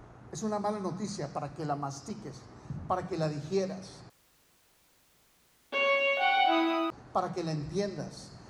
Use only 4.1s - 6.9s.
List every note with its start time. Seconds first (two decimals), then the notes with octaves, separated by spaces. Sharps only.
5.73 C#5
6.19 F#5 G5
6.48 E4 D#6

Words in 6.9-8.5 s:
para que la entiendas.